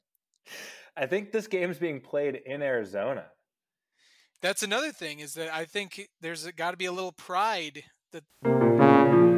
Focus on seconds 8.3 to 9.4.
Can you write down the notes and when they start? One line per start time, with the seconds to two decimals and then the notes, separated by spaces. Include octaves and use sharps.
8.45 C3 A#3
8.61 A#2
8.79 A#2 C#3
8.95 A#2
9.12 F3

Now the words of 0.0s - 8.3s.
I think this game's being played in Arizona. That's another thing is that I think there's got to be a little pride that